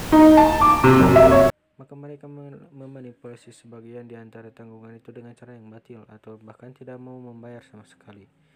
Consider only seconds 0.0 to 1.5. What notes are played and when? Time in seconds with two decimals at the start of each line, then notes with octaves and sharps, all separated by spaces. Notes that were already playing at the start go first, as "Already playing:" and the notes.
0.12 D#4
0.37 A5
0.61 D6
0.84 C3
1.00 F#2
1.16 E5
1.31 C#5